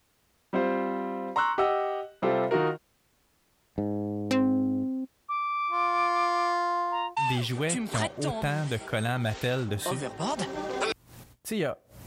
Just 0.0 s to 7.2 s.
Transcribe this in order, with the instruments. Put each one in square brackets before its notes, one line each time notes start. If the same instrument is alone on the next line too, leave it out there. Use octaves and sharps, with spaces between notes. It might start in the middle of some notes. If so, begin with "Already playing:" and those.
[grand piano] G3 C4 F4 C5
A#5 C6 C#6 E6 F#6
G4 D#5 F#5 E6
C3 G3 C4 F4 G4 A4
D#3 D#4 F4 F#4 A#4
[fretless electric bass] G#2
[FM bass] C4
[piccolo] D6
[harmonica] F4
[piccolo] A#5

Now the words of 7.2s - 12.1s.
des jouets tu qui ont autant de collants Mattel dessus. Tu Overboard sais, il y a,